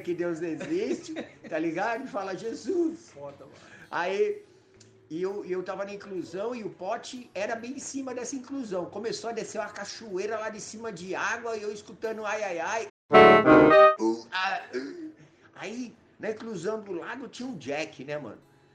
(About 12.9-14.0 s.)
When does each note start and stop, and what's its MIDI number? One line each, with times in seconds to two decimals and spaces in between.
13.13 13.36 45
13.13 13.36 50
13.13 13.36 54
13.13 13.36 56
13.13 13.36 57
13.45 13.70 38
13.45 13.70 48
13.45 13.70 51
13.71 13.87 67
13.71 13.87 75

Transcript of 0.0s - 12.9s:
que Deus existe, tá ligado? E fala, Jesus. Foda, mano. Aí, e eu, eu tava na inclusão e o pote era bem em cima dessa inclusão. Começou a descer uma cachoeira lá de cima de água e eu escutando ai, ai, ai.